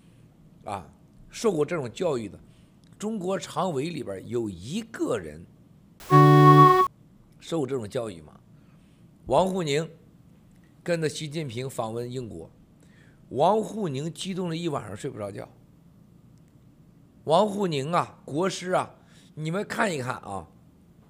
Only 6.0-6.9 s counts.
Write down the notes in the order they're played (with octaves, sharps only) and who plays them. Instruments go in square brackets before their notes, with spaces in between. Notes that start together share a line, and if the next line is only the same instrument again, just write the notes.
[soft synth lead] D3 [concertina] F#4 [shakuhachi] C#6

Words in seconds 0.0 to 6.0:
的，啊，受过这种教育的，中国常委里边有一个人